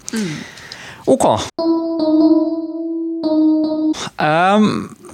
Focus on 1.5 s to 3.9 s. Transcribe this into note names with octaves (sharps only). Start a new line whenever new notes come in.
E4
D#4
E4
D#4
D#4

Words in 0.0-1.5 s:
Mm. Ok.